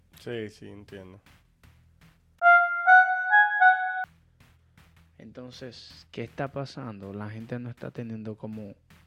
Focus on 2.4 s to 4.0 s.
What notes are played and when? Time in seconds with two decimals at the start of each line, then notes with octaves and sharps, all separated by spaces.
2.43 F5
2.87 F#5
3.32 G#5
3.61 F#5